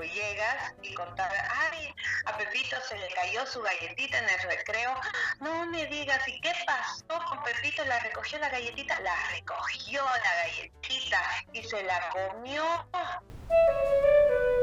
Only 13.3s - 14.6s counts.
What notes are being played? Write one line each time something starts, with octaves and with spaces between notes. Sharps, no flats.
E5
C#5
C#5
D5
B4